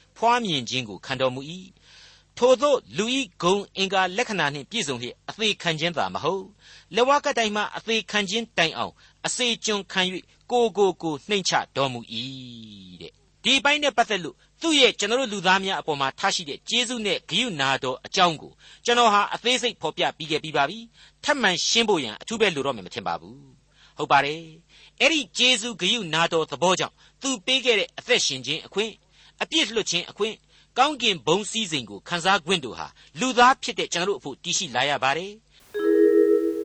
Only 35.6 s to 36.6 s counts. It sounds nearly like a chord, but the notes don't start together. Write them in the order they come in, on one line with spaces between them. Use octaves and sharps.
G#4 E4 A#4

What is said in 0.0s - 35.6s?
ဖွားမြင်ခြင်းကိုခံတော်မူ၏ထိုသောလူဤဂုံအင်္ဂါလက္ခဏာနှင့်ပြည့်စုံလျက်အသေးခံခြင်းသာမဟုတ်လက်ဝါးကတိုင်မှအသေးခံခြင်းတိုင်အောင်အစေကျွန်ခံ၍ကိုကိုကိုနှိမ့်ချတော်မူ၏တဲ့ဒီပိုင်းနဲ့ပတ်သက်လို့သူ့ရဲ့ကျွန်တော်လူသားများအပေါ်မှာထားရှိတဲ့ကျေးဇူးနဲ့ဂရုဏာတော်အကြောင်းကိုကျွန်တော်ဟာအသေးစိတ်ဖော်ပြပြီးခဲ့ပြီးပါပြီထပ်မံရှင်းဖို့ရန်အထူးပဲလိုတော့မယ်မထင်ပါဘူးဟုတ်ပါတယ်အဲ့ဒီကျေးဇူးဂရုနာတော်သဘောကြောင့်သူပေးခဲ့တဲ့အသက်ရှင်ခြင်းအခွင့်အပြစ်လွတ်ခြင်းအခွင့်ကောင်းကင်ဘုံစည်းစိမ်ကိုခန်းစားခွင့်တို့ဟာလူသားဖြစ်တဲ့ကျွန်တော်တို့အဖို့တည်ရှိလာရပါတယ်